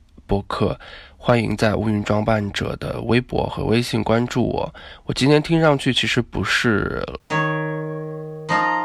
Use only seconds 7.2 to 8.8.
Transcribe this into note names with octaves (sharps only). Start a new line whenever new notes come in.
D#3 C#5
F3 D#4 F4 A#5